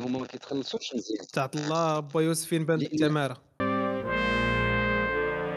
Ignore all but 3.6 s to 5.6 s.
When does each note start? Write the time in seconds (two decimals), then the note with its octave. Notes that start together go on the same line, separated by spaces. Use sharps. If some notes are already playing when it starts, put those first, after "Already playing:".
Already playing: G#2 G3 C4 G4 D5
4.04 A#1 A#2 F3 G#3 C5
5.12 F2 D3 F3